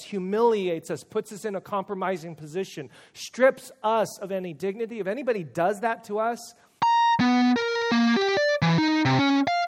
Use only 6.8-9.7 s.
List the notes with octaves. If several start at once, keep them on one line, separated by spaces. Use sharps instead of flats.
A#5
B3
A#4
A#3
G4
D5
E3
D#4
C3
C#4
F5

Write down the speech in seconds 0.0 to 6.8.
humiliates us, puts us in a compromising position, strips us of any dignity, if anybody does that to us,